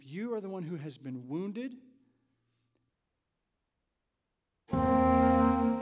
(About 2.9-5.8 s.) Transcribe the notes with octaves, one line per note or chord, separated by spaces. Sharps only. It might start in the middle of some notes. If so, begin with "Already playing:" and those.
E2 A#3 C4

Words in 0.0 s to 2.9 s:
you are the one who has been wounded,